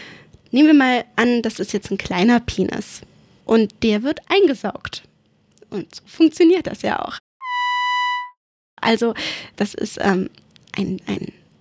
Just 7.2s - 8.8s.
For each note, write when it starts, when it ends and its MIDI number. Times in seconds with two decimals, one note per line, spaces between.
7.43 8.28 83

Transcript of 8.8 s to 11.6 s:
Also das ist ähm, ein, ein